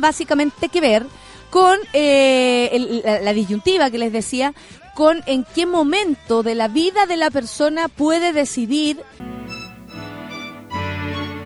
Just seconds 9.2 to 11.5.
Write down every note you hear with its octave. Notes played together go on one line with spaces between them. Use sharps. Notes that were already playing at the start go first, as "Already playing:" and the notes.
Already playing: B1 A2 F#3 B3
E6
G#2 E3 B3 D4 E6
D6
F#2 D3 A3 D4 B5
C#6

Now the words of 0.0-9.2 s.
básicamente que ver con eh, la, disyuntiva que les decía, con en qué momento de la vida de la persona puede decidir